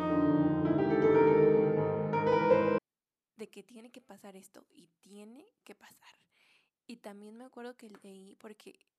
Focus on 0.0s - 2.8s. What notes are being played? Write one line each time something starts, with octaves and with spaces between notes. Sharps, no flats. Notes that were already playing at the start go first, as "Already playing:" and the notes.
Already playing: F2 D#3 D#4
D3
F2
D3
G#2 E4
G4
D#3
A4
G#2 A4
A#4
D#3
A4
G#2
D#3
G#2
D#3
G#2 A#4
B4
E3 A#4
G#2 C5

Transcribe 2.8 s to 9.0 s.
de que tiene que pasar esto y tiene que pasar. Y también me acuerdo que leí, porque